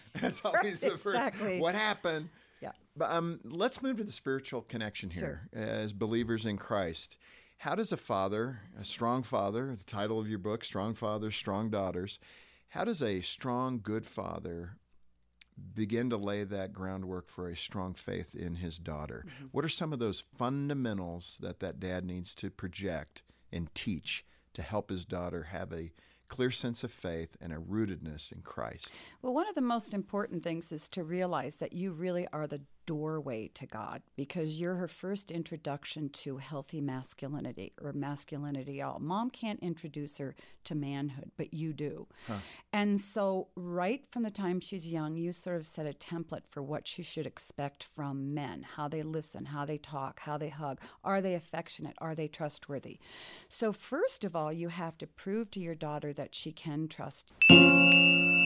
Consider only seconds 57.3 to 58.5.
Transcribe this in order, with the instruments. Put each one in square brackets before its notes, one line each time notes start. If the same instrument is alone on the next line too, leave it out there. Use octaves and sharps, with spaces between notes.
[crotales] E7
[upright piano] F3 C#4 F4 [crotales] F7
[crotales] E7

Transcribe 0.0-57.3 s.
That's always right, the first. Exactly. What happened? Yeah. But um, let's move to the spiritual connection here sure. as believers in Christ. How does a father, a strong father, the title of your book, Strong Fathers, Strong Daughters, how does a strong, good father begin to lay that groundwork for a strong faith in his daughter? Mm-hmm. What are some of those fundamentals that that dad needs to project and teach to help his daughter have a clear sense of faith and a rootedness in Christ? Well, one of the most important things is to realize that you really are the doorway to God because you're her first introduction to healthy masculinity or masculinity all. Mom can't introduce her to manhood, but you do. Huh. And so, right from the time she's young, you sort of set a template for what she should expect from men how they listen, how they talk, how they hug. Are they affectionate? Are they trustworthy? So, first of all, you have to prove to your daughter that she can trust